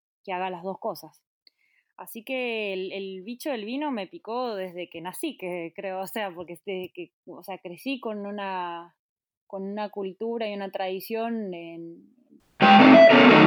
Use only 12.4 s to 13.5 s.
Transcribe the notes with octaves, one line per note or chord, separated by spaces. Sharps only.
G#3 B4 G5
A3 C4 D4 D#4
E5
B3 C#4 A4 A#4
D#3 F#3 A3 D#4 F#4 A4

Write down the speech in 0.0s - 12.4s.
que haga las dos cosas. Así que el, bicho del vino me picó desde que nací, que creo, o sea, porque este, que, o sea, crecí con una, con una cultura y una tradición en